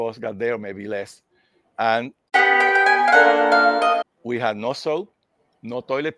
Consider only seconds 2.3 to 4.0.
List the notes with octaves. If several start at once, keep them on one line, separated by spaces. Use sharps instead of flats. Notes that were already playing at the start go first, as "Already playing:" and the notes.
B3 D#4 G4 F#5
G5
G5
G#5
F5
A#3 D4 F4 A4 F#5
F5
D#5